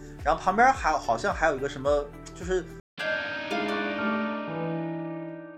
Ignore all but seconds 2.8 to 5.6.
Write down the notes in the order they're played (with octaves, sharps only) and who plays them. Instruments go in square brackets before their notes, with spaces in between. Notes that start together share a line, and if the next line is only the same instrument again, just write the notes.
[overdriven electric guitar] D4 D#4 [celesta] D#5 G#6 [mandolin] F5 G6
[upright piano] G#3 E4 [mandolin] F4 F5
[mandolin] D5 [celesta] C#6 F#6 A6
[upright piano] A3 G4 [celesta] D6 F6
[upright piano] E3 B4